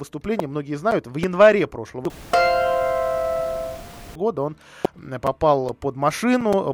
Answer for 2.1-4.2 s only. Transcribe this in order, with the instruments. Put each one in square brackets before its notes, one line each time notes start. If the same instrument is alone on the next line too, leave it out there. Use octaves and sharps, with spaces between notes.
[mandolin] C5 [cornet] E5 [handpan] F5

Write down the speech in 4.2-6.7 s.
года он попал под машину,